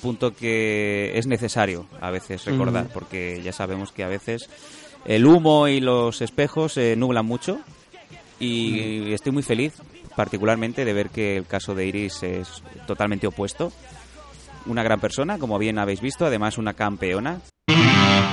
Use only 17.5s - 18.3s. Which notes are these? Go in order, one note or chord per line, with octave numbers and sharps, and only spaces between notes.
D#3
E3
A#2
C3
G2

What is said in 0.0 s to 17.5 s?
punto que es necesario a veces recordar, porque ya sabemos que a veces el humo y los espejos eh, nublan mucho y estoy muy feliz particularmente de ver que el caso de Iris es totalmente opuesto una gran persona, como bien habéis visto, además una campeona,